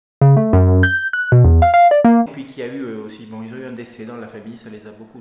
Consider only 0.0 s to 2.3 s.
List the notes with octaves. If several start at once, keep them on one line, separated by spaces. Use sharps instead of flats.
C#3
A3
F#2
G6
F#6
B2
E2
F5
F5
D5
A#3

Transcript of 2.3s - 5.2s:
puis qui a eu euh, aussi, bon, ils ont eu un décès dans la famille, ça les a beaucoup